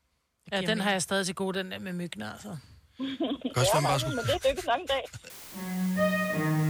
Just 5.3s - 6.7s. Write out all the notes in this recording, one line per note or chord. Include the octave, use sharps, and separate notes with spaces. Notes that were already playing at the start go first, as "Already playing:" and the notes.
F#3
D#5
D#3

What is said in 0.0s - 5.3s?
Ja, den har jeg stadig til gode, den der med myggene, altså. Også være, man bare skulle Men det er ikke nok en dag.